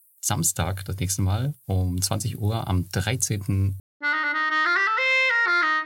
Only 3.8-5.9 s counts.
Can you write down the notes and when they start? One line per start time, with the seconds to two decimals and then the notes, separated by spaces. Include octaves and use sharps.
4.03 D4
4.13 D#4
4.24 D4
4.34 D#4
4.50 D#4
4.66 F4
4.77 G4
4.87 A4
4.98 C5
5.30 A#4
5.47 F4
5.62 D#4